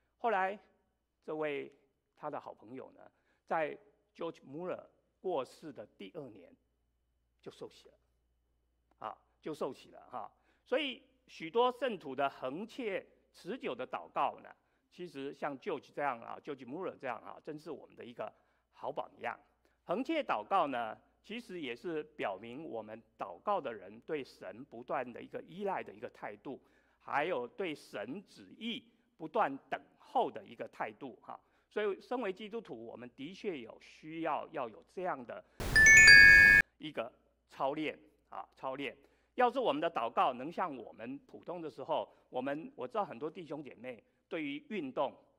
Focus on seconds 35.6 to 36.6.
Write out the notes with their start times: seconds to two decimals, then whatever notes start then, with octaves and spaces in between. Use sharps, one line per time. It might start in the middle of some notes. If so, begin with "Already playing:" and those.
35.76 A6
35.86 C#7
35.97 D#7
36.08 G#6